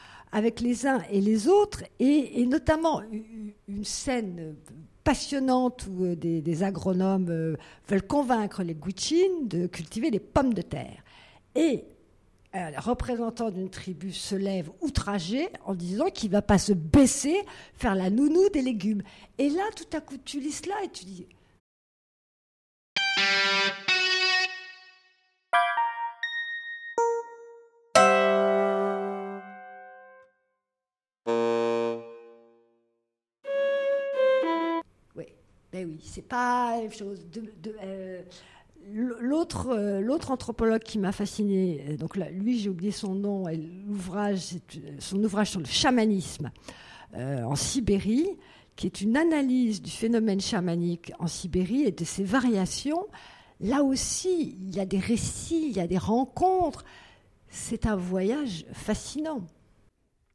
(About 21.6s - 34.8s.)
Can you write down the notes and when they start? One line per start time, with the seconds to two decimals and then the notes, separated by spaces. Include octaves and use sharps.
22.98 G5
23.18 G3
23.89 F#4
25.53 F5 B5 D6 G6 G#6
25.77 A#5
26.23 A#6
26.98 A#4
27.95 G3 C5 E5 F#5
31.27 A#2
33.47 C#5
34.14 C5
34.46 E4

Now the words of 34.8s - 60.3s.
oui, ben oui, c'est pas la chose. De, euh, L'autre, euh, l'autre anthropologue qui m'a fasciné, euh, donc lui j'ai oublié son nom, l'ouvrage, son ouvrage sur le chamanisme en Sibérie, qui est une analyse du phénomène chamanique en Sibérie et de ses variations. Là aussi, il y a des récits, il y a des rencontres. C'est un voyage fascinant.